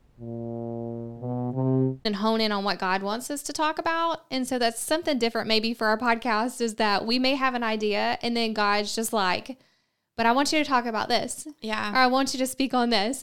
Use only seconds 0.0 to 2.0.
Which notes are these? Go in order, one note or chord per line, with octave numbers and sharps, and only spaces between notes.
A#2
B2
C3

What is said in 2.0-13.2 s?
and hone in on what God wants us to talk about. And so that's something different maybe for our podcast is that we may have an idea and then God's just like, but I want you to talk about this. Yeah. Or I want you to speak on this.